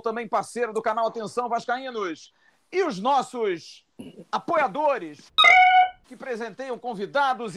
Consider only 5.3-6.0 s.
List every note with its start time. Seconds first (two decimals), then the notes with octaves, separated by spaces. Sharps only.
5.38 D#6
5.44 F5
5.50 F#5